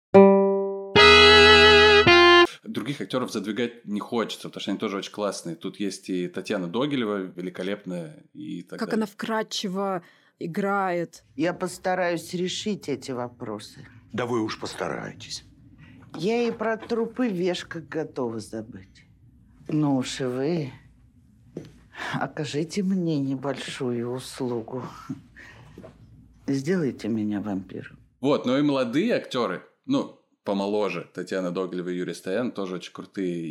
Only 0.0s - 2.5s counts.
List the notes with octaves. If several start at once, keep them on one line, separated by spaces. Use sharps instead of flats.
G3
E2 G#4 A#4 E5 F#6
F4 G5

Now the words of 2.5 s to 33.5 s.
других актеров задвигать не хочется, потому что они тоже очень классные. Тут есть и Татьяна Догилева, великолепная. И так как далее. она вкрадчиво играет. Я постараюсь решить эти вопросы. Да вы уж постарайтесь. Я и про трупы вешка готова забыть. Ну уж и вы окажите мне небольшую услугу. Сделайте меня вампиром. Вот, ну и молодые актеры, ну, помоложе, Татьяна Доглева и Юрий Стоян тоже очень крутые.